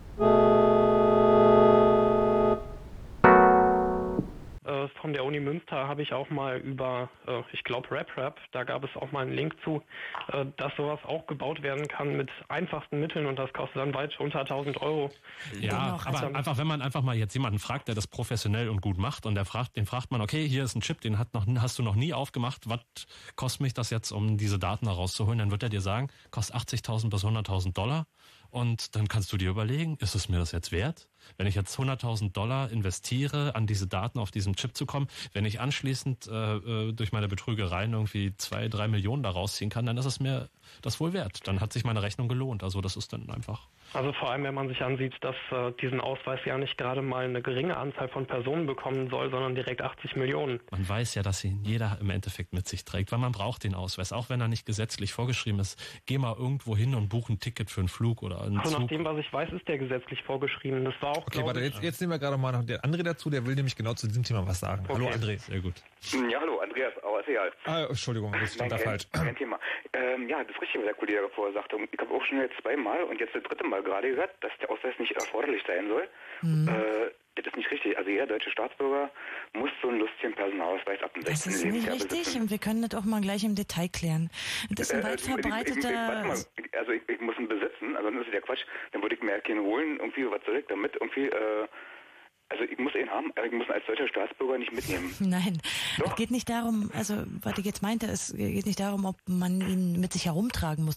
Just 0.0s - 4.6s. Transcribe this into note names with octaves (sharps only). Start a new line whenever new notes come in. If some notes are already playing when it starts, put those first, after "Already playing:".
B2 A3 G#4
F#3 A3 B3 F#4 A#4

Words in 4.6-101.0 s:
Äh, von der Uni Münster habe ich auch mal über, äh, ich glaube RapRap, da gab es auch mal einen Link zu, äh, dass sowas auch gebaut werden kann mit einfachsten Mitteln und das kostet dann weit unter 1000 Euro. Ja, aber also- einfach, wenn man einfach mal jetzt jemanden fragt, der das professionell und gut macht und der fragt, den fragt man, okay, hier ist ein Chip, den hat noch, hast du noch nie aufgemacht, was kostet mich das jetzt, um diese Daten herauszuholen? Dann wird er dir sagen, kostet 80.000 bis 100.000 Dollar und dann kannst du dir überlegen, ist es mir das jetzt wert? Wenn ich jetzt 100.000 Dollar investiere, an diese Daten auf diesem Chip zu kommen, wenn ich anschließend äh, äh, durch meine Betrügereien irgendwie zwei, drei Millionen da rausziehen kann, dann ist es mir das wohl wert. Dann hat sich meine Rechnung gelohnt. Also das ist dann einfach Also vor allem, wenn man sich ansieht, dass äh, diesen Ausweis ja nicht gerade mal eine geringe Anzahl von Personen bekommen soll, sondern direkt 80 Millionen. Man weiß ja, dass ihn jeder im Endeffekt mit sich trägt, weil man braucht den Ausweis, auch wenn er nicht gesetzlich vorgeschrieben ist. Geh mal irgendwo hin und buch ein Ticket für einen Flug oder einen Also nach Zug. dem, was ich weiß, ist der gesetzlich vorgeschrieben. Das war auch, Okay, warte, jetzt, jetzt nehmen wir gerade mal noch den André dazu, der will nämlich genau zu diesem Thema was sagen. Hallo Okay. André. Sehr gut. Ja, hallo, Andreas, aber ist egal. Ah, Entschuldigung, das stand da falsch. kein Thema. Ähm, ja, das ist richtig, was der Kollege vorher sagte. Ich habe auch schon jetzt zweimal und jetzt das dritte Mal gerade gehört, dass der Ausweis nicht erforderlich sein soll. Äh, das ist nicht richtig. Also jeder deutsche Staatsbürger muss so einen lustigen Personalausweis ab dem Das 16. ist nicht richtig besitzen. und wir können das auch mal gleich im Detail klären. Das ist ein Äh, weit ich- ich- ich- ich- verbreiteter... Also ich, muss ihn besitzen, also dann ist es ja Quatsch. Dann würde ich mir halt keinen holen, irgendwie, was soll ich damit? Irgendwie, äh, also ich muss ihn haben, aber ich muss ihn als deutscher Staatsbürger nicht mitnehmen. Nein, Doch. es geht nicht darum, also was ich jetzt meinte, es geht nicht darum, ob man ihn mit sich herumtragen muss.